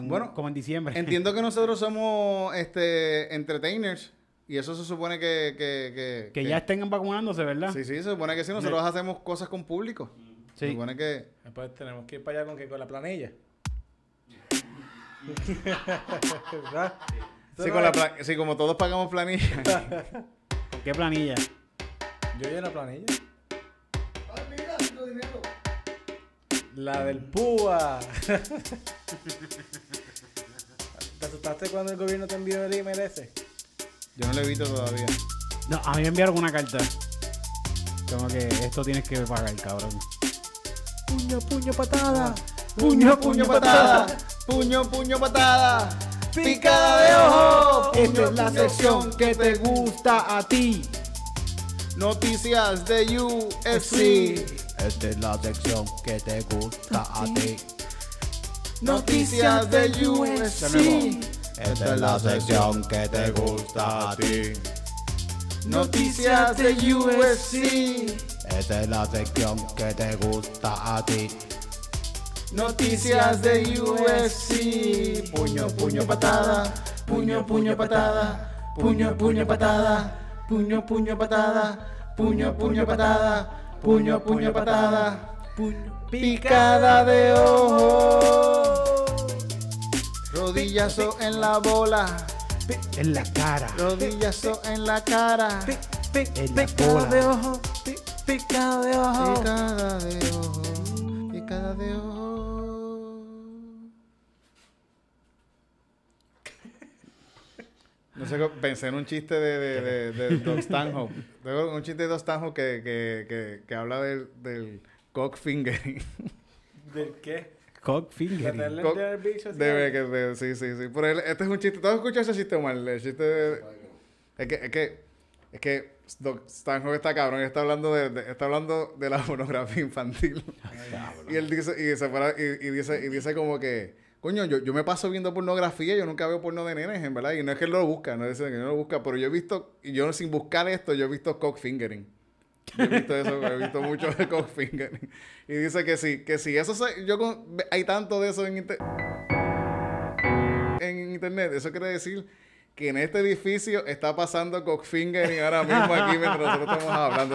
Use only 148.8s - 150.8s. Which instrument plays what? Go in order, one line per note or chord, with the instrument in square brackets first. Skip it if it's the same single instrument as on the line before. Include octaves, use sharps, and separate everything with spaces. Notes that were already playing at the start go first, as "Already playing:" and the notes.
Already playing: [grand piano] G#1 F#2 E3
B6
G#1 F#2 E3 C#7
B6
F#1 E2 B2 C#7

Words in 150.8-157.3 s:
en internet, eso quiere decir que en este edificio está pasando cock fingering ahora mismo aquí mientras nosotros estamos hablando.